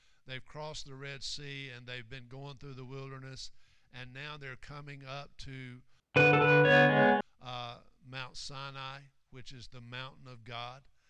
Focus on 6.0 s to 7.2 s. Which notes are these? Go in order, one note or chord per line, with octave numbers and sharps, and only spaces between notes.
D3 B4
A4
D3 B4
B3 C#5
G#3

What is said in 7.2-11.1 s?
uh, Mount Sinai, which is the mountain of God.